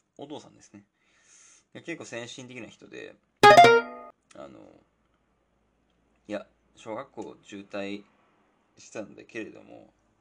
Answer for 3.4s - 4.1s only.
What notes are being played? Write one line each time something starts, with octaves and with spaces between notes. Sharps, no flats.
G#4
D#5
F5
A#4